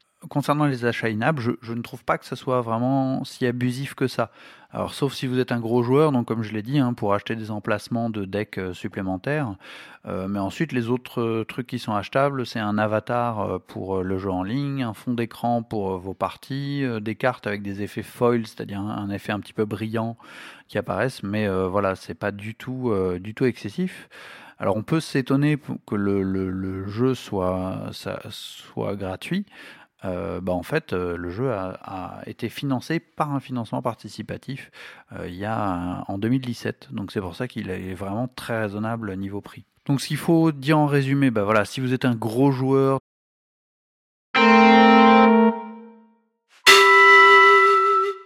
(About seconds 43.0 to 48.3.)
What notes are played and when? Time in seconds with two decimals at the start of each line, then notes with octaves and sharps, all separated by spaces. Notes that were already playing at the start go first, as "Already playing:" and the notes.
44.36 A3 C4 A#4
46.67 G4 B5 E6